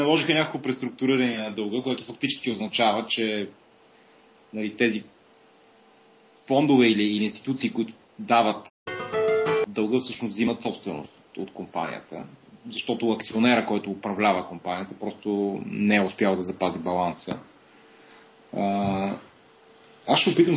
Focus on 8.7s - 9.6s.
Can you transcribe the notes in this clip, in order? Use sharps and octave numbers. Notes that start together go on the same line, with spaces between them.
F#4 C5
B3
A4 E5
F5
G4 A4 B4 C#5 G5 A5